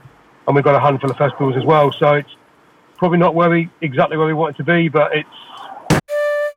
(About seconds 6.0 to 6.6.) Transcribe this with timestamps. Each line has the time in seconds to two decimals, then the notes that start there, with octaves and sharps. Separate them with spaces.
6.10 D5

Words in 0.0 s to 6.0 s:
and we've got a handful of festivals as well. So it's probably not where we exactly where we want it to be, but it's